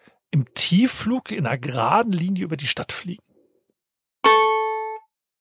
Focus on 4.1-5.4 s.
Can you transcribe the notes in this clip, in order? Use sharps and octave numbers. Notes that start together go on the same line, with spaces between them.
A4 C#6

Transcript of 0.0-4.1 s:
im Tiefflug in einer geraden Linie über die Stadt fliegen.